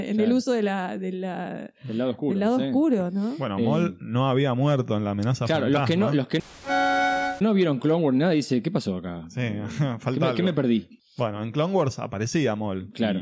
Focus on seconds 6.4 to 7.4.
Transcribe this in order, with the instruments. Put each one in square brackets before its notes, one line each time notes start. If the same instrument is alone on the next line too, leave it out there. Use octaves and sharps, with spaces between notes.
[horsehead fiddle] C#4 F#5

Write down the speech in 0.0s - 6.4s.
en claro. el uso de la, de la, El lado oscuro. del lado sí. oscuro, ¿no? Bueno, Eh, Maul no había muerto en la amenaza Claro, los que, no, los que